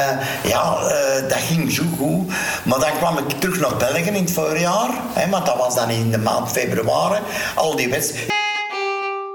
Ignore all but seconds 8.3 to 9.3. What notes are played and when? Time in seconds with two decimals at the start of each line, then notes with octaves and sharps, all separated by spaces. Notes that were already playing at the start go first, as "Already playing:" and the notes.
Already playing: G#4
8.71 G4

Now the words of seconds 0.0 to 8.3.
ja, uh, dat ging zo goed. Maar dan kwam ik terug naar België in het voorjaar. Hè, want dat was dan in de maand februari. Al die wedstrijden.